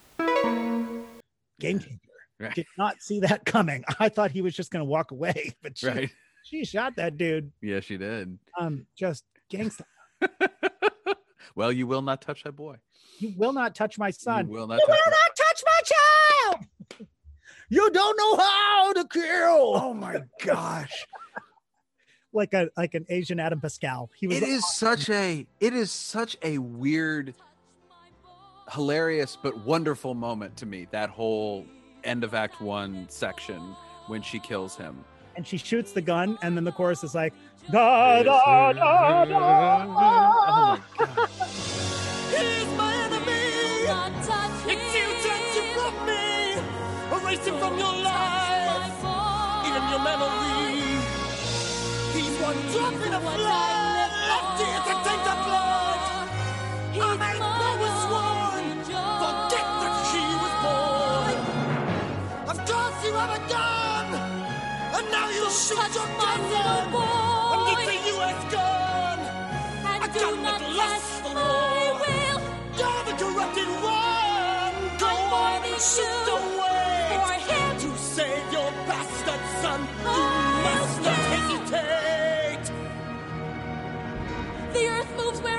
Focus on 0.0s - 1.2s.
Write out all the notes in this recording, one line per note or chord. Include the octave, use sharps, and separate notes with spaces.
E4
B4
C#5
A#3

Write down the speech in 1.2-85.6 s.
game changer. Right. Did not see that coming. I thought he was just gonna walk away, but she, Right. she shot that dude. Yeah, she did. Um, just gangsta. well, you will not touch that boy. You will not touch my son. You will not You touch will not touch my child. You don't know how to kill. Oh my gosh. Like a like an Asian Adam Pascal. He was it is such a it is such a weird hilarious but wonderful moment to me that whole end of act 1 section when she kills him and she shoots the gun, and then the chorus is like da da da da. oh my god He's my enemy. It's you that you from me. Erase it from your life, even your memory. He's one drop in a flood. And shoot your gun one. And it's a U.S. gun. A gun that lasts the war. You're the corrupted one. Go on and shoot away. To save your bastard son, you oh, must not hesitate. The earth moves where